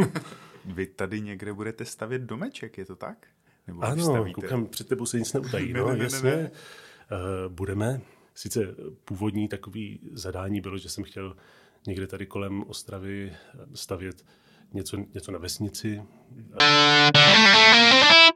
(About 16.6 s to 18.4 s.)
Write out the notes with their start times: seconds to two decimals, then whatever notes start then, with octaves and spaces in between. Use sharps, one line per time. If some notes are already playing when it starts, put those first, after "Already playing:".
Already playing: D3
17.15 D3
17.27 G3
17.33 A3
17.45 G3
17.53 A3
17.72 A#3
17.91 C4
18.02 D4
18.10 E4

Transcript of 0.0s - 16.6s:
Vy tady někde budete stavět domeček, je to tak? Nebo ano, koukám, před tebou se nic neutají. no, ne, ne, jasně. Ne, ne. Uh, budeme. Sice původní takový zadání bylo, že jsem chtěl někde tady kolem Ostravy stavět něco, něco na vesnici, uh,